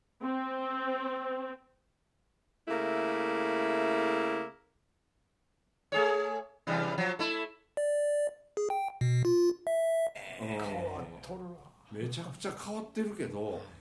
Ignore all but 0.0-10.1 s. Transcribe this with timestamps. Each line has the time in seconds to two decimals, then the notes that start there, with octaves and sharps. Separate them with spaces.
0.22 C4
2.68 C#3 A3 A#3 E4
5.92 A3 G#4 C#5
6.67 C3 E3 G3
6.98 F3 F#3
7.19 A3 E4
7.77 D5
8.57 G#4
8.70 G5
9.01 B2
9.25 F4
9.67 E5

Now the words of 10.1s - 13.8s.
え変わっとるわ。めちゃくちゃ変わってるけど